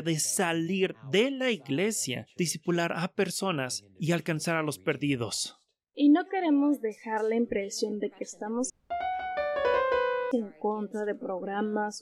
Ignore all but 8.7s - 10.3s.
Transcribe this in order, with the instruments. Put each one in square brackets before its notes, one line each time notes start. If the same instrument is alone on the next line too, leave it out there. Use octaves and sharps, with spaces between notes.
[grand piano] F5
F#5
F#5
D5
C#5
B4
C5
B4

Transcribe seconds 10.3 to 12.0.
en contra de programas